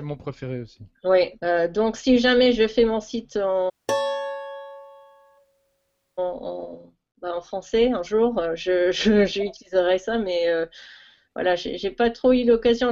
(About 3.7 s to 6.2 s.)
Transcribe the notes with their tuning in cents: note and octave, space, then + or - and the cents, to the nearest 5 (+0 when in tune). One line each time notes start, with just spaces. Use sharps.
C#5 +0 A5 +0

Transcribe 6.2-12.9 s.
en, bah, en français un jour, euh, je, j'utiliserai ça, mais euh, voilà, j'ai pas trop eu l'occasion.